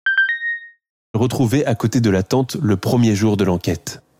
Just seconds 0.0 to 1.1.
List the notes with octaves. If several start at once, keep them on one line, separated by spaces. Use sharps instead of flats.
G6
G6
A#6